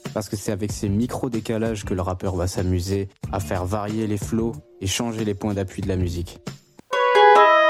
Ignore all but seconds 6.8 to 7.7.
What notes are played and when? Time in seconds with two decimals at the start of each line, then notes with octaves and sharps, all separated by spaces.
6.93 B4 C#5
7.15 G#4
7.35 E4 D#5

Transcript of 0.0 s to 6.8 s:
Parce que c'est avec ces micro-décalages que le rappeur va s'amuser à faire varier les flows et changer les points d'appui de la musique.